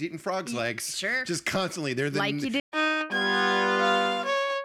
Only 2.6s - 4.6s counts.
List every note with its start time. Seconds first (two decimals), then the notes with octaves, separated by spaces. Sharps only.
2.74 D#4
3.12 G3 B3 F4 G#6
3.80 F5
4.25 C#5